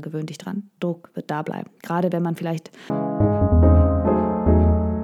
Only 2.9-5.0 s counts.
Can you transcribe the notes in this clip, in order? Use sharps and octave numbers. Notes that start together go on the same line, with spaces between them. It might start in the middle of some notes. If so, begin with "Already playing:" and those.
Already playing: C#3 E3 G#3
G#2 G#3 D#4 G#4
F#2
E2
C#3 G#3 C4 D#4
F#3 A3 D#4 G#4 C5
E2 F#3 A3 D#4 G#4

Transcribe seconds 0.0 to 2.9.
Gewöhn dich dran. Druck wird da bleiben. Gerade wenn man vielleicht